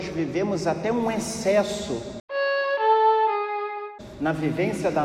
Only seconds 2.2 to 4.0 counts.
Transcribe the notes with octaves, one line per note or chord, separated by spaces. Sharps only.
C#5
A4
G#4